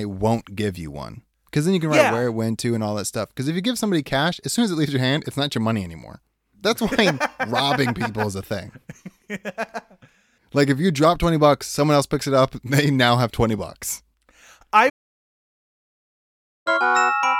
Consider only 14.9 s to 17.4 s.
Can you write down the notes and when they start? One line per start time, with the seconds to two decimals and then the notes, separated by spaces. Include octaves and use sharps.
16.67 E4 C#5 C6 C#6 F6
16.81 B3 F#4 G#5
16.95 E6 A#6 E7
17.23 C4 B5 D7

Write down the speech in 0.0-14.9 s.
won't give you one. Because then you can write Yeah. where it went to and all that stuff. Because if you give somebody cash, as soon as it leaves your hand, it's not your money anymore. That's why robbing people is a thing. Like if you drop 20 bucks, someone else picks it up, they now have 20 bucks. I